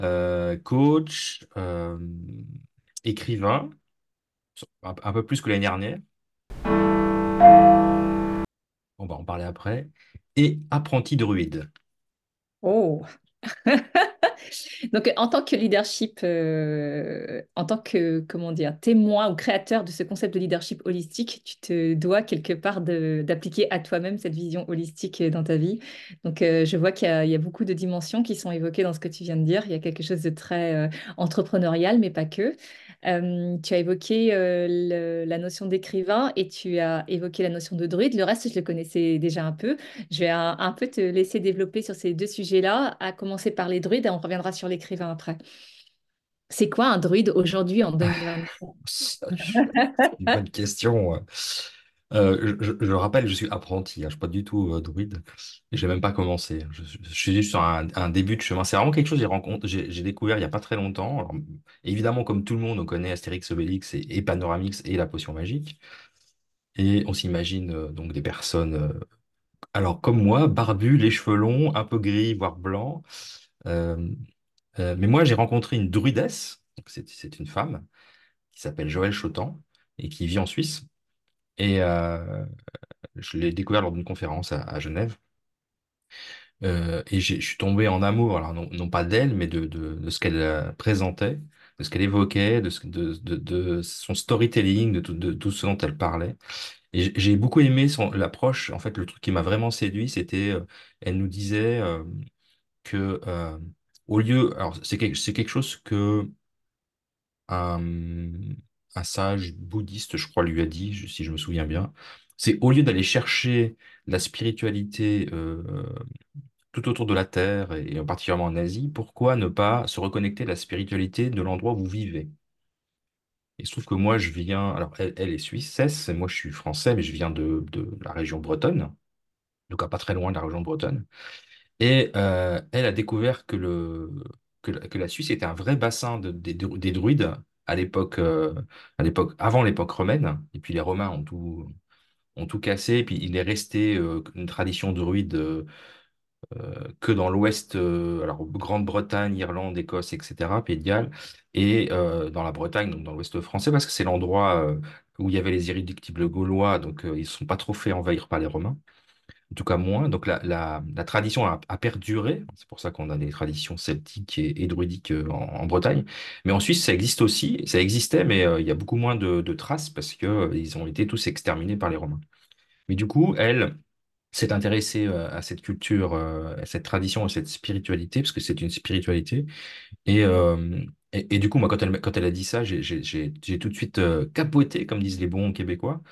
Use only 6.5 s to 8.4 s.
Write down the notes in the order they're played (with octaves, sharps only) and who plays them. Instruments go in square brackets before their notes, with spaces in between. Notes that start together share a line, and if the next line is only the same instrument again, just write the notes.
[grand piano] G2 E3 A3
[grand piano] G2 E3 A3 [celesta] F5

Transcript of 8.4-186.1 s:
on va en parler après, et apprenti druide. Oh, Donc, en tant que leadership, euh, en tant que, comment dire, témoin ou créateur de ce concept de leadership holistique, tu te dois quelque part d'appliquer à toi-même cette vision holistique dans ta vie. Donc, euh, je vois qu'il y a, beaucoup de dimensions qui sont évoquées dans ce que tu viens de dire. Il y a quelque chose de très euh, entrepreneurial, mais pas que. Tu as évoqué la notion d'écrivain et tu as évoqué la notion de druide. Le reste, je le connaissais déjà un peu. Je vais un, un peu te laisser développer sur ces deux sujets-là, à commencer par les druides et on reviendra sur l'écrivain après. C'est quoi un druide aujourd'hui en 2023? Ça, je- C'est une bonne question. Euh, je, je- je rappelle, je suis apprenti, hein, je ne suis pas du tout euh, druide, et j'ai même pas commencé. Je, je- je suis juste sur un, début de chemin. C'est vraiment quelque chose que j'ai découvert il n'y a pas très longtemps. Évidemment, comme tout le monde, on connaît Astérix, Obélix et, Panoramix et la potion magique. Et on s'imagine euh, donc des personnes Alors, comme moi, barbu, les cheveux longs, un peu gris, voire blanc. Euh, mais moi, j'ai rencontré une druidesse. C'est une femme qui s'appelle Joëlle Chotan et qui vit en Suisse. Et euh, je l'ai découvert lors d'une conférence à, Genève. Euh, et je suis tombé en amour, alors non, non pas d'elle, mais de, de, de ce qu'elle présentait, de ce qu'elle évoquait, de, ce- de, son storytelling, de tout, de tout ce dont elle parlait. Et j'ai beaucoup aimé l'approche. En fait, le truc qui m'a vraiment séduit, c'était, euh, elle nous disait que au c'est quelque, chose que un, un sage bouddhiste, je crois, lui a dit, si je me souviens bien. C'est au lieu d'aller chercher la spiritualité euh, tout autour de la Terre et particulièrement en Asie, pourquoi ne pas se reconnecter à la spiritualité de l'endroit où vous vivez? Il se trouve que moi, je viens, alors elle, est suissesse, et moi je suis français, mais je viens de, la région bretonne, donc pas très loin de la région bretonne. Et euh, elle a découvert que, la Suisse était un vrai bassin de, des, des druides à l'époque, euh, à l'époque, avant l'époque romaine. Et puis les Romains ont tout, cassé. Et puis il est resté euh, une tradition druide que dans l'Ouest, alors Grande-Bretagne, Irlande, Écosse, etc., Pays de Galles, et dans la Bretagne, donc dans l'Ouest français, parce que c'est l'endroit où il y avait les irréductibles gaulois, donc ils ne sont pas trop fait envahir par les Romains en tout cas moins. Donc la, la, tradition a, perduré. C'est pour ça qu'on a des traditions celtiques et, druidiques euh, en, Bretagne. Mais en Suisse, ça existe aussi. Ça existait, mais euh, il y a beaucoup moins de, traces parce que euh, ils ont été tous exterminés par les Romains. Mais du coup, elle s'est intéressée à cette culture, à cette tradition, à cette spiritualité, parce que c'est une spiritualité. Et, et, du coup, moi, quand elle, quand elle a dit ça, j'ai tout de suite capoté, comme disent les bons Québécois